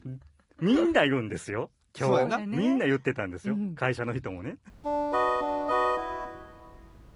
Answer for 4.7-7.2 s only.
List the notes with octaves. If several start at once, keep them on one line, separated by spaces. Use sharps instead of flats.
D4
F#4 B4 D#5
D4
F#4 B4 D#5
E4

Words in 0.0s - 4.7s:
みんな言うんですよ。今日。みんな言ってたんですよ。うん会社の人もね。